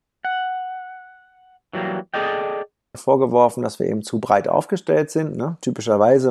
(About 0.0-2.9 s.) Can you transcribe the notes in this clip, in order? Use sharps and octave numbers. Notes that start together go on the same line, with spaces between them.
F#5
E3 F#3 G3 A#3
G#4 A4 D5 D#5 G5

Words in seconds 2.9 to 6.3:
vorgeworfen, dass wir eben zu breit aufgestellt sind. Ne? Typischerweise